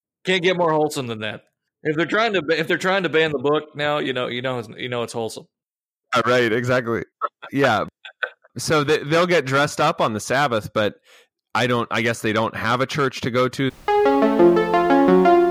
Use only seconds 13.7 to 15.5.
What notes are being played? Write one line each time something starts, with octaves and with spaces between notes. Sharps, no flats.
G#4
C#4
A3
F3
A4
F4
C#4
F#3
F4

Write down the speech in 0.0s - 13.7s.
can't get more wholesome than that. If they're trying to if they're trying to ban the book now, you know, you know, you know, it's wholesome. Uh, right. Exactly. Yeah. so they, they'll get dressed up on the Sabbath, but I don't. I guess they don't have a church to go to.